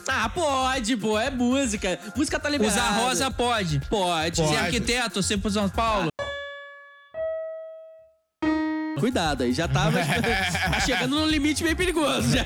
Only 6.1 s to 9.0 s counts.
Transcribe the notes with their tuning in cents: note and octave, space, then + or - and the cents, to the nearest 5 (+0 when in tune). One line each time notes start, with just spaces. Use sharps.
C#5 +35
E5 -45
D#4 +5